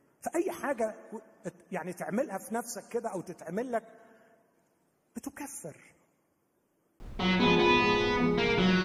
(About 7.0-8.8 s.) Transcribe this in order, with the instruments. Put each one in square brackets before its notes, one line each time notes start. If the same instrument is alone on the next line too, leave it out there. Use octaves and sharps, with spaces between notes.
[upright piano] A#2 [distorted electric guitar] F#3
[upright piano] F3 G#3 [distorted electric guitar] B3
[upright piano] A#2 [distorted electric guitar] B3
[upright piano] F3 G#3
A#2
F3 G#3
[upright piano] A#2 [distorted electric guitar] A#3
[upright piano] F3 G#3 [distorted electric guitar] F#3